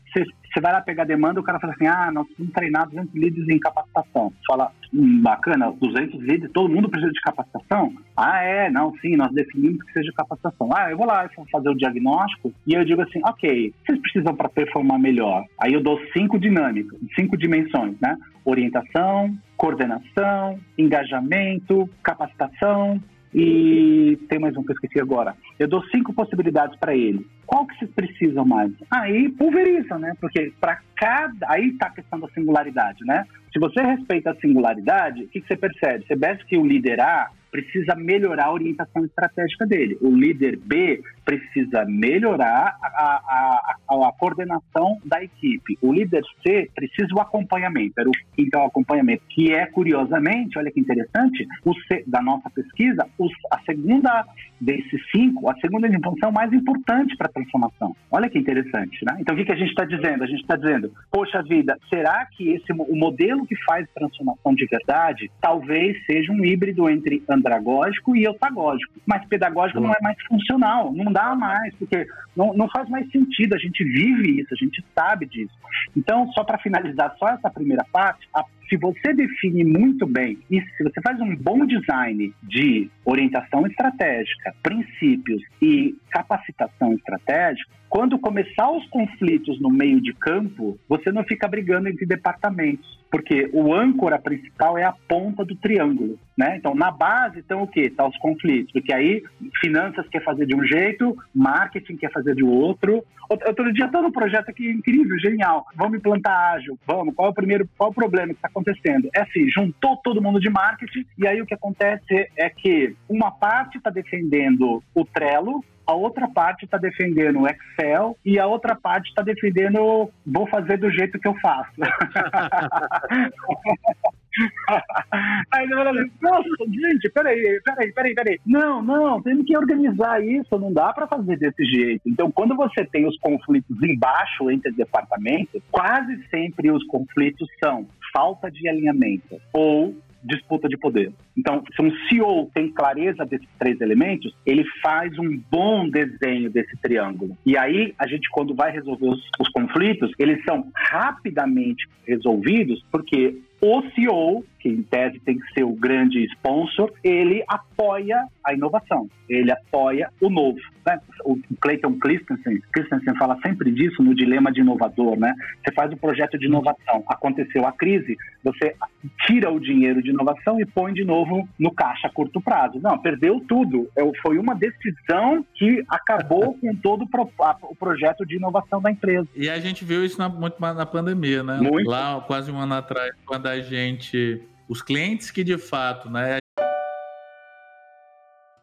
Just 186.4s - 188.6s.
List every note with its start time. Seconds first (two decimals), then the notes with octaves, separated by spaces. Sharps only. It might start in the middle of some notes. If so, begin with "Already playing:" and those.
186.58 D5 F#5